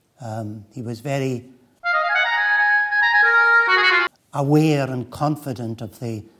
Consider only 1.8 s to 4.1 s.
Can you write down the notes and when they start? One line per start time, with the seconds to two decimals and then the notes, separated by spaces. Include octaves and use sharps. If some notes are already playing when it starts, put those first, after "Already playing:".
1.85 F5
1.93 D#5
2.03 F5
2.09 G#5
2.15 F#5
2.25 A#5
2.37 G#5
2.58 G#5
2.91 G#5
3.02 A#5
3.13 G#5
3.23 A#4
3.68 F#4
3.77 G#4
3.83 F#4
3.91 F4